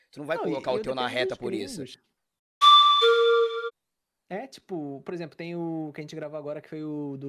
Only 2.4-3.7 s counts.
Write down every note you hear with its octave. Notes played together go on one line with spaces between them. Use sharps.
D6
A#4